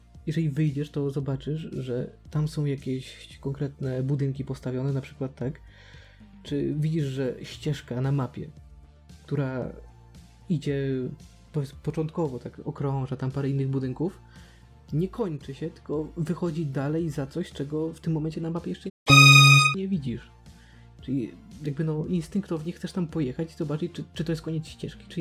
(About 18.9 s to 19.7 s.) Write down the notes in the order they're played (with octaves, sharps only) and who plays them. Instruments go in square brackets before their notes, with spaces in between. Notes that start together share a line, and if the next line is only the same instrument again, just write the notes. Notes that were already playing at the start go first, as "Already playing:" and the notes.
[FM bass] C#3 [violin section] D#6